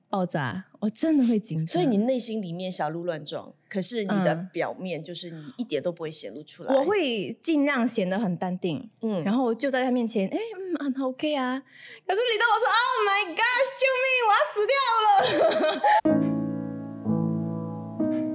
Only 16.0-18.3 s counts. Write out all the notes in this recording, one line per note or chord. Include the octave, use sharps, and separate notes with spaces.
D#4
A2 E3 C#4
A2 E3
B2 D#4